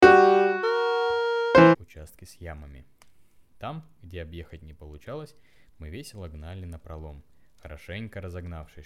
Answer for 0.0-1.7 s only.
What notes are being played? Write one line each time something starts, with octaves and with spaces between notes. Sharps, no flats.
G3 F#4
A#4
E3 C5